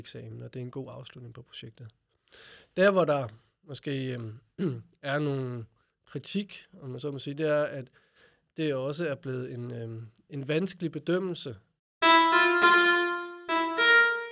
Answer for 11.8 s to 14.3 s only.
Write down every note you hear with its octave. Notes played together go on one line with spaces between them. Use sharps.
E4
F4
F4
E4
A#4